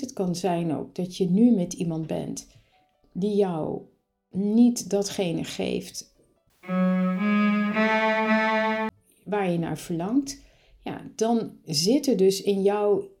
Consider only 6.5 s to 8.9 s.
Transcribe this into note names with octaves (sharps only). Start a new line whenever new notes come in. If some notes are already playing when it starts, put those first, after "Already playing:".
F#3
G#3
A3
A3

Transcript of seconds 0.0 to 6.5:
Het kan zijn ook dat je nu met iemand bent die jou niet datgene geeft